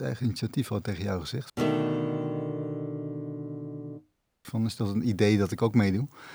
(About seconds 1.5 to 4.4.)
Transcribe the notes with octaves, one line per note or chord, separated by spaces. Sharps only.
B2 D3 D#3 A3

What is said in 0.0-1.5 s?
eigen initiatief al tegen jou gezegd